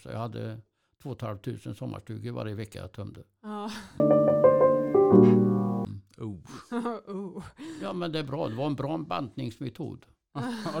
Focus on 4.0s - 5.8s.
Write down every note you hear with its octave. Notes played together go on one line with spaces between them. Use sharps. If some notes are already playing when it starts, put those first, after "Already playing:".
Already playing: D3 A3 D#4 D5
D5
D5
C5
C5
G4
A#2 G3 D4 F#4